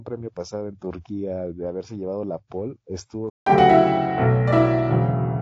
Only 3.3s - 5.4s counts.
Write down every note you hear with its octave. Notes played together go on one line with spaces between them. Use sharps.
D2 C#3 F#3 A3 G4 G5
F#4 F#5
E4 E5
B1 B2 F#3 A3
D5
E4 E5
E1 D2 C#3 F#3